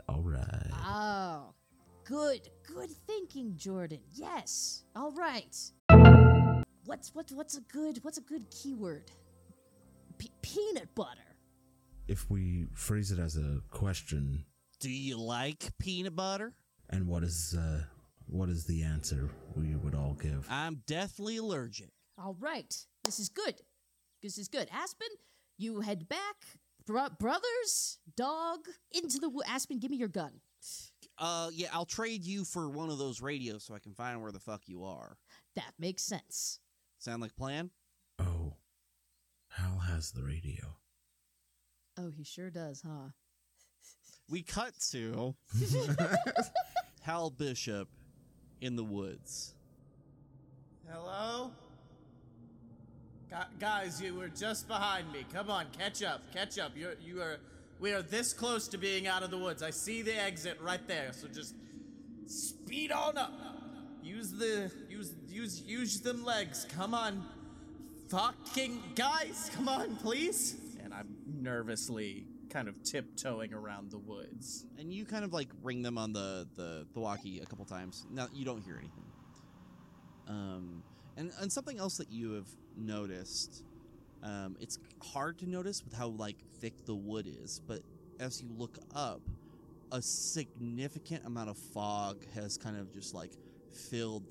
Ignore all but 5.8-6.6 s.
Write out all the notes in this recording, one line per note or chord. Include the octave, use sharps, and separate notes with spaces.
E2 B2 A3 E5
F5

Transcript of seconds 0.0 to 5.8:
All right. Oh, good, good thinking, Jordan. Yes. All right.